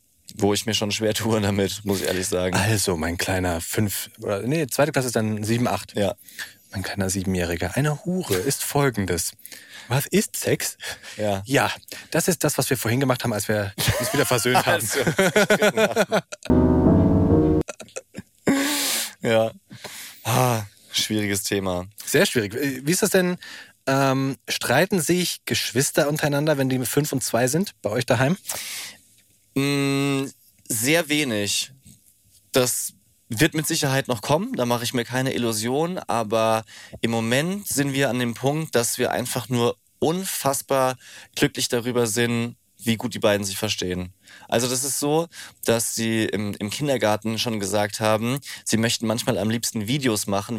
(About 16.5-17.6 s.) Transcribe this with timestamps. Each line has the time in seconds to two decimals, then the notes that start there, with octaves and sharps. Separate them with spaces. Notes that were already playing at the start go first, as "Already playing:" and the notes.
Already playing: E2 C3 F#3 B3 D#4
16.85 G1 F#2 E3 A3 E4
17.30 D#2 D#3 F#3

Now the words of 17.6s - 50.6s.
Ja. Ah, schwieriges Thema. Sehr schwierig. Wie ist das denn? Ähm, streiten sich Geschwister untereinander, wenn die fünf und zwei sind, bei euch daheim? Sehr wenig. Das wird mit Sicherheit noch kommen, da mache ich mir keine Illusion, aber im Moment sind wir an dem Punkt, dass wir einfach nur unfassbar glücklich darüber sind, wie gut die beiden sich verstehen. Also das ist so, dass sie im, im Kindergarten schon gesagt haben, sie möchten manchmal am liebsten Videos machen,